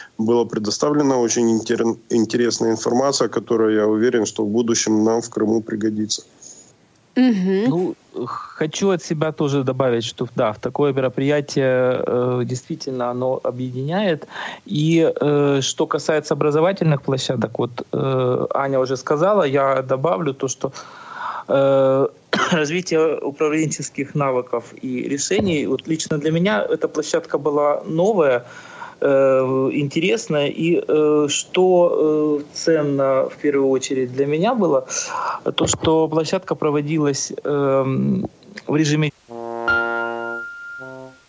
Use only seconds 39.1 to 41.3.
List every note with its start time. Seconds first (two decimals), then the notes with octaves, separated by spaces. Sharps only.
39.30 A#2
39.68 F6
40.80 C3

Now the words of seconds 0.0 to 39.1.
было предоставлена очень интересная информация, которая, я уверен, что в будущем нам в Крыму пригодится. Ну, хочу от себя тоже добавить, что да, в такое мероприятие э, действительно оно объединяет. И э, что касается образовательных площадок, вот э, Аня уже сказала, я добавлю то, что э, развитие управленческих навыков и решений, вот лично для меня эта площадка была новая, Э, интересно. И э, что э, ценно в первую очередь для меня было, то, что площадка проводилась эм, в режиме